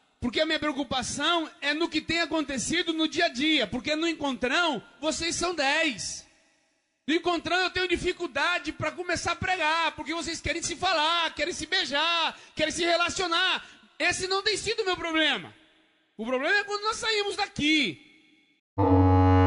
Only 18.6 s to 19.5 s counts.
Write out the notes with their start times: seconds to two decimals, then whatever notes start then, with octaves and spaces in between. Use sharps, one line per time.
18.78 G2
18.83 F#2